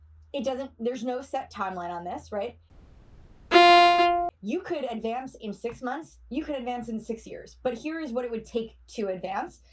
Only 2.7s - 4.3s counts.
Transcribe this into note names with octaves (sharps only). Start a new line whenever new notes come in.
F4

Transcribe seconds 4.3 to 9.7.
You could advance in six months, you could advance in six years, but here is what it would take to advance.